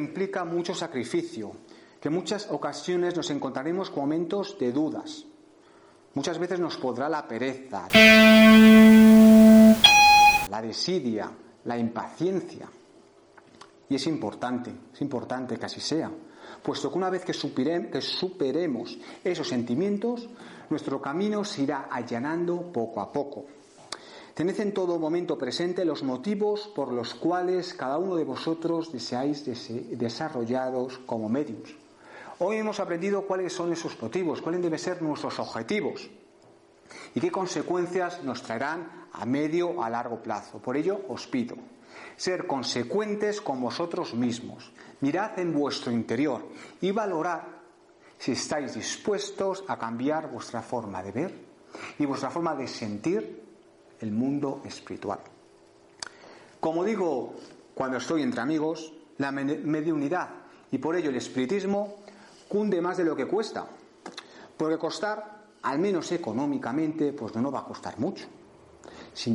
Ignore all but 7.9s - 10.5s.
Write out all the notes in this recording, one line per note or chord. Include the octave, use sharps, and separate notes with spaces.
A3
G#5